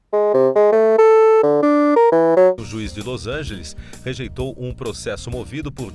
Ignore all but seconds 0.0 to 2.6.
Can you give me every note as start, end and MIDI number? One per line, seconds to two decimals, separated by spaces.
0.13 0.34 56
0.34 0.48 48
0.55 0.72 56
0.72 0.95 57
0.98 1.40 69
1.43 1.62 50
1.63 1.96 62
1.96 2.09 70
2.12 2.34 52
2.37 2.48 54